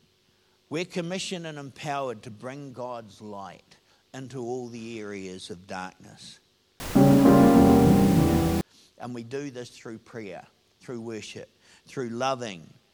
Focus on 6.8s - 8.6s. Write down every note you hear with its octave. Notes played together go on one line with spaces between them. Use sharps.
C#3 G3 C#4 G4
C#3 G3 A#3 F4
E2 C3 G3 A#3 C#4
G2 E3 G3 C4
E2 E3 G3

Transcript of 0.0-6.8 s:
We're commissioned and empowered to bring God's light into all the areas of darkness.